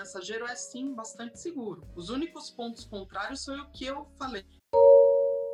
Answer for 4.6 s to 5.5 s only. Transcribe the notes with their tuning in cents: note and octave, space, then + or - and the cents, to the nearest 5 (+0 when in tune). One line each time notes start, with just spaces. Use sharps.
A#4 +0 C#5 +0 A#5 +0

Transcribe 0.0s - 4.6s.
mensageiro é sim bastante seguro. Os únicos pontos contrários são o que eu falei